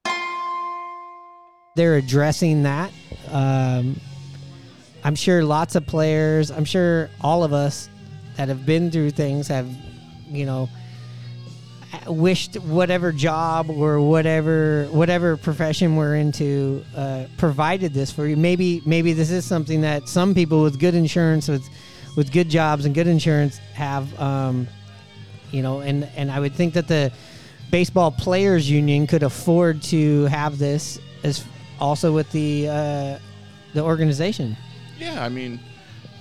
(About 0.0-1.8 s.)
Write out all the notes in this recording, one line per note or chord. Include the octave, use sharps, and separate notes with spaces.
F4 C6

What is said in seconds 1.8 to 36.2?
they're addressing that. Um, I'm sure lots of players, I'm sure all of us that have been through things have, you know, wished whatever job or whatever whatever profession we're into uh, provided this for you. Maybe maybe this is something that some people with good insurance with with good jobs and good insurance have. Um, you know, and and I would think that the baseball players union could afford to have this as also with the uh, the organization. Yeah, I mean,